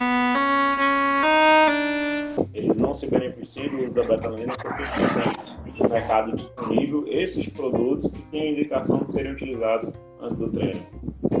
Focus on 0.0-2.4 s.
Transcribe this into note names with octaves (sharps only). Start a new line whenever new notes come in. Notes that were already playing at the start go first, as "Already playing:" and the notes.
Already playing: B3
C#4
C#4
D#4
D4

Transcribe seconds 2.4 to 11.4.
eles não se beneficiam do uso da betalina, porque tem no mercado disponível esses produtos que têm indicação de serem utilizados antes do treino?